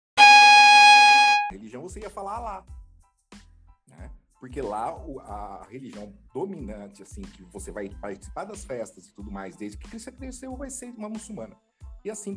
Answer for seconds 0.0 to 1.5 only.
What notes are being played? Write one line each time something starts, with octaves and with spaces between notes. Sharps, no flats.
G#5